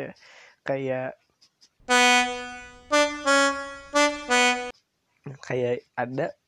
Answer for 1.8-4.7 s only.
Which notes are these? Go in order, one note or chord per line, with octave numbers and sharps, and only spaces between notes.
B3
D4
C#4
D4
B3